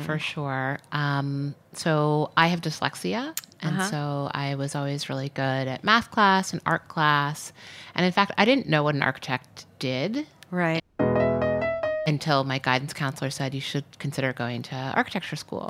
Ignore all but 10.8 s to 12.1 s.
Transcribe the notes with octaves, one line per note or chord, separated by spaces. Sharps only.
E2 B2 G#3 B3 D#5
D#5
E5
D#5
E5
D#5